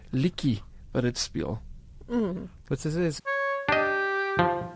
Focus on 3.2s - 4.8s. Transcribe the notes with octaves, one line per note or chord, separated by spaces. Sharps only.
C#5
D4 G4 D#5
F3